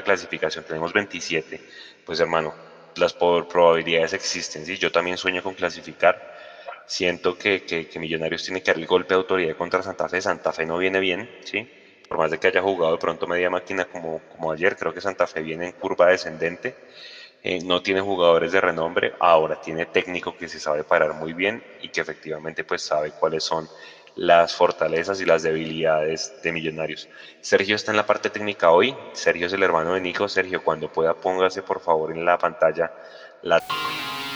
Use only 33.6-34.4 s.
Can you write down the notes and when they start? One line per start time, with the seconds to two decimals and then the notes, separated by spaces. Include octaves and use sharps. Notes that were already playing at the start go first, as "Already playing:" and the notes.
Already playing: F#5
33.70 D#3 C6
33.85 C6
33.91 D#3
33.99 C#3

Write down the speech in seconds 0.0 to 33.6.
clasificación, tenemos 27, pues hermano, las probabilidades existen, ¿sí? yo también sueño con clasificar, siento que, que, Millonarios tiene que dar el golpe de autoridad contra Santa Fe, Santa Fe no viene bien, ¿sí? por más de que haya jugado de pronto media máquina como, como ayer, creo que Santa Fe viene en curva descendente, eh, no tiene jugadores de renombre, ahora tiene técnico que se sabe parar muy bien y que efectivamente pues sabe cuáles son las fortalezas y las debilidades de Millonarios. Sergio está en la parte técnica hoy, Sergio es el hermano de Nico, Sergio cuando pueda póngase por favor en la pantalla la